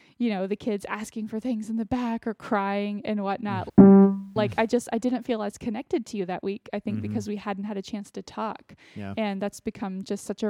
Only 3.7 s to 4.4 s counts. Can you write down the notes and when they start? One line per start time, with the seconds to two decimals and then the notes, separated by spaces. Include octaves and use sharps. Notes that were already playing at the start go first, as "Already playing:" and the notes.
3.78 G3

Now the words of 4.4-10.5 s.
like i just i didn't feel as connected to you that week i think Mhm. because we hadn't had a chance to talk Yeah, and that's become just such a